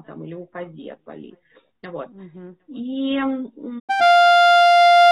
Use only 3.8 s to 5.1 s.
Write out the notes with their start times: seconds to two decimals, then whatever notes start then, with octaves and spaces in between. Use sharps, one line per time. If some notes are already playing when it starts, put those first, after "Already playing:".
3.89 G5
4.00 F5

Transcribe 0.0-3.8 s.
там, или уходи, отвали. Вот. Угу. И,